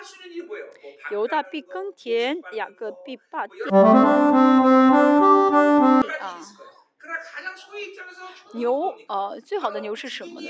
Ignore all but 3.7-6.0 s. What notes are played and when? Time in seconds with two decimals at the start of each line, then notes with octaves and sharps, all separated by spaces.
3.71 G3
3.82 A3
3.93 C4
4.03 D4
4.32 C4
4.62 C4
4.91 D4
5.21 G4
5.51 D4
5.80 C4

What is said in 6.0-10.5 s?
啊。牛呃，最好的牛是什么呢？